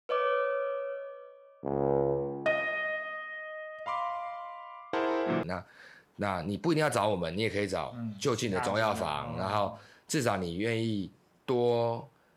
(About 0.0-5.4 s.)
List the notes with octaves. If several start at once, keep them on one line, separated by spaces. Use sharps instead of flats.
B4 C#5 D#5 D6
C#2
D#5
F5 B5 C6 D6
E4 G#4 A#4 C5 F#5 A5
A#2 D3 E3 F#3 A#3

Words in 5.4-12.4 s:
那那你不一定要找我们，你也可以找嗯就近的中药房，嗯然后至少你愿意多